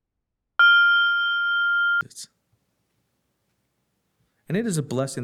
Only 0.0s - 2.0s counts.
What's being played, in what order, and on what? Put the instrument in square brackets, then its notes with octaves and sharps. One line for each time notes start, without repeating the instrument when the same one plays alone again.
[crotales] F6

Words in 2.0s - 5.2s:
it. And it is a blessing